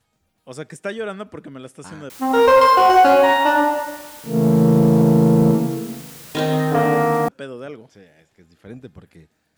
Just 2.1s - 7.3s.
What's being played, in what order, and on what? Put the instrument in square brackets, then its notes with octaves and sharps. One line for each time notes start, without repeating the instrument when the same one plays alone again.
[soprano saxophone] C4
A#4
C5
C6
F#4
F#5
C#4
A#5
D4
[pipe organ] C#3 E3 A3 A#3
[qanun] D#3 C4 D#4
[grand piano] D3 A#3